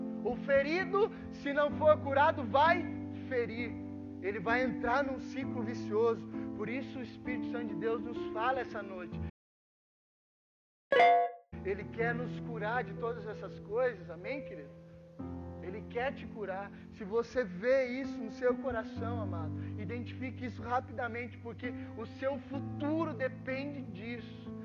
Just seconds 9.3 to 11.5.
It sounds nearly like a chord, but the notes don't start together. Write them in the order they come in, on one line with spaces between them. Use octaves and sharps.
C#5 B4 F5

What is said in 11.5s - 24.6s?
Ele quer nos curar de todas essas coisas. Amém, querido? Ele quer te curar. Se você vê isso no seu coração, amado, identifique isso rapidamente, porque o seu futuro depende disso.